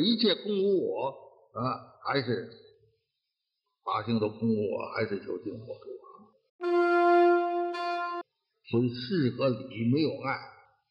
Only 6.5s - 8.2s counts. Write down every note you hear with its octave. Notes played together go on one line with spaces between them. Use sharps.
F4
F4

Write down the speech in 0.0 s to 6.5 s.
一切空无我啊，还是法性都空无我，还是求净佛土。